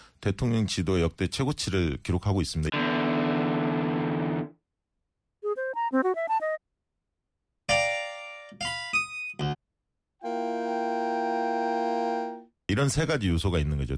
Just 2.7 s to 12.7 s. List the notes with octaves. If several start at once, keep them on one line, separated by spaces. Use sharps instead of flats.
E2 D3
G#4
C5
A#5
C4
F#4
E5
A5
D#5
D5 F5 G5 A#5
F5 B5
D#6
D2
A#3 E4 F4 G5